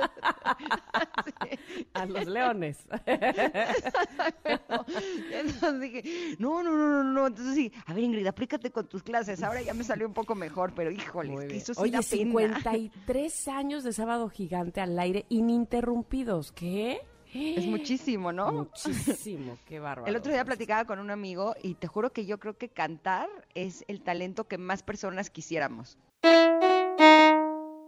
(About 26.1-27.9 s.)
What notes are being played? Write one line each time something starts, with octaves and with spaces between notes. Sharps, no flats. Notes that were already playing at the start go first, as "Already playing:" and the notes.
E4
F#4
D#4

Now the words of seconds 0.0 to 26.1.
A los leones. Entonces dije, no, no, no, no, no. Entonces sí, a ver Ingrid, aplícate con tus clases. Ahora ya me salió un poco mejor, pero híjole, es que eso sí Oye, 53 años de sábado gigante al aire ininterrumpidos. ¿Qué? Es muchísimo, ¿no? Muchísimo, qué bárbaro. El otro día platicaba con un amigo y te juro que yo creo que cantar es el talento que más personas quisiéramos.